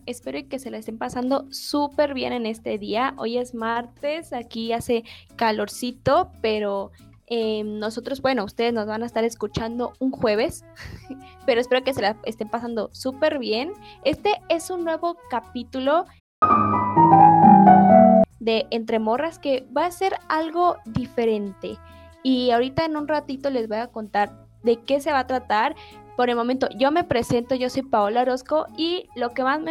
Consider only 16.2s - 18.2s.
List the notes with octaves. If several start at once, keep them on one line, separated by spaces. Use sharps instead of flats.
D#6
G#2 D6
B5
E3 A#5
G5
G#5
G3 G5
F#5
A#3 E5